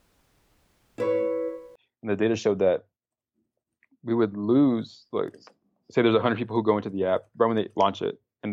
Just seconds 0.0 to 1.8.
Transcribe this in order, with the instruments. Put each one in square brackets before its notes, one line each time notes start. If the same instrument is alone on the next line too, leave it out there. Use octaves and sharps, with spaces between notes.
[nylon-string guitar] E4 B4 C#5